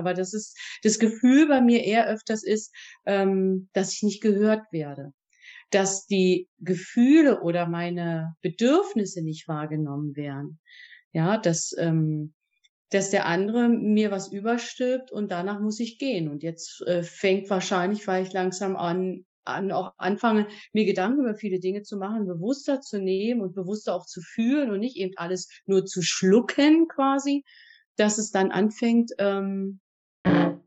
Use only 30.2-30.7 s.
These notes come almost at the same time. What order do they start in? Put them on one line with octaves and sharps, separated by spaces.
F#3 D3 F3